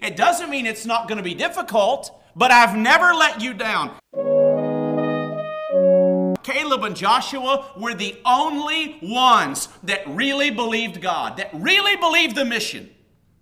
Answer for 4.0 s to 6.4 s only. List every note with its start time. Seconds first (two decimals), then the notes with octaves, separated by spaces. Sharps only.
4.13 D#3 G#3 B3 D#4 C#5
4.53 D#5
4.92 D#5
5.31 D#5
5.70 F#3 C#4 C#5